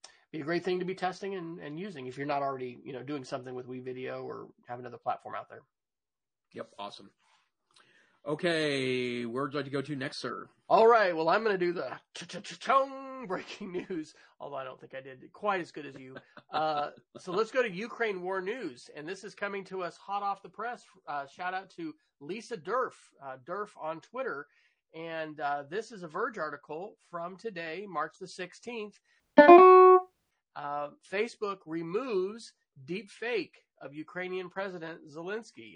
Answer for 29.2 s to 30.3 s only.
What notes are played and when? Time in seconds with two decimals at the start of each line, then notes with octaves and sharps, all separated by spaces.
29.38 D4
29.48 F4
29.58 F#4